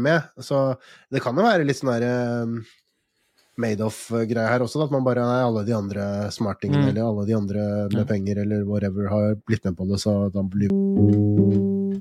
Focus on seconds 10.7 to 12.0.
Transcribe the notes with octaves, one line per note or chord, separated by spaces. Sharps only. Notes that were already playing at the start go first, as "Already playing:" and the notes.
Already playing: G3
G#2
G3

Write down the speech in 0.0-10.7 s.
med, så Det kan jo være litt sånn der uh, made-off-greie her også, da, at man bare Nei, alle de andre smartingene Mm. eller alle de andre med Ja. penger eller whatever har blitt med på det, så da blir